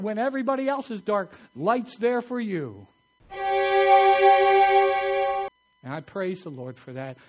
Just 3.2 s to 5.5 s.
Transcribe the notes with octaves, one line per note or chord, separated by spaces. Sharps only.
G4 C#5